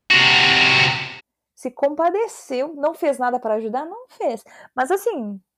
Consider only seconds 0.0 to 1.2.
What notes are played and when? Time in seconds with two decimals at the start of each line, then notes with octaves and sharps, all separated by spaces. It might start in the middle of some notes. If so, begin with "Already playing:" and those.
0.11 C3 F#4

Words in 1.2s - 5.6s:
se compadeceu, não fez nada para ajudar, não fez. Mas assim,